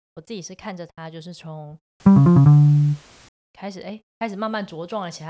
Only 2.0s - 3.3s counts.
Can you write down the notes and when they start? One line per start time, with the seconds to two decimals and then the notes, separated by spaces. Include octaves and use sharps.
2.06 G3
2.16 C#3
2.26 F3
2.36 C#3
2.46 D3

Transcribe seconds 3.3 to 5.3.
开始哎开始慢慢茁壮了起来。